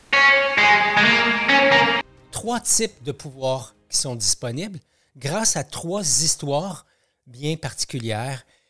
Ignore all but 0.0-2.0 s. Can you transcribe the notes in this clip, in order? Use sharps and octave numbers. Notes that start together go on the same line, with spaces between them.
C#4
G#3
G#3
A#3
C#4
A#3